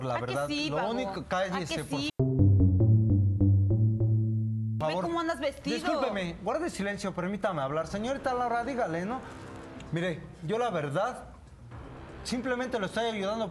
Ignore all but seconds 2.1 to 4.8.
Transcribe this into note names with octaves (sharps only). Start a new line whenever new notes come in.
C3
G2
F#2
A2
G2
G2
A2
A2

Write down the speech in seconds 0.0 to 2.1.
la ¿A que verdad. sí, lo único, ¿A cállese, que por sí?